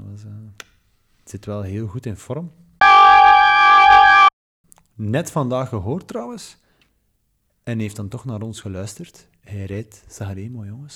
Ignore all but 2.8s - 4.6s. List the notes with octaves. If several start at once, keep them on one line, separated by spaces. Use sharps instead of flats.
G5 G#5 D6